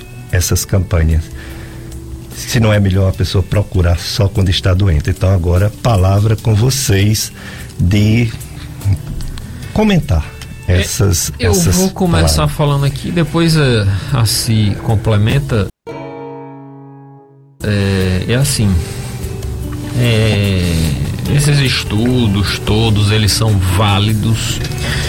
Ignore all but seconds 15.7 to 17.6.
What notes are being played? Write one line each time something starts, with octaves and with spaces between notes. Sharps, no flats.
C#3 E4 A#4